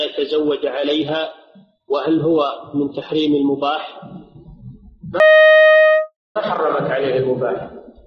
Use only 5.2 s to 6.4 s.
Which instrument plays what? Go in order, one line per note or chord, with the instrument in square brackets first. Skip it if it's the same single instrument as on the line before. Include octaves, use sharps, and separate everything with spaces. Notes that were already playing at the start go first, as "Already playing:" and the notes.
Already playing: [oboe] D#5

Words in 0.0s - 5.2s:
يتزوج عليها؟ وهل هو من تحريم المباح؟ ما